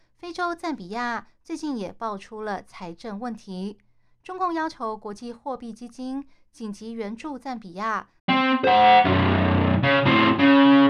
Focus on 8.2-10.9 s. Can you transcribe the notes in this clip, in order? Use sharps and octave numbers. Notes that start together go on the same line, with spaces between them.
C4
C5 F#5
B1 F#2
C#3
A2 C4
C#3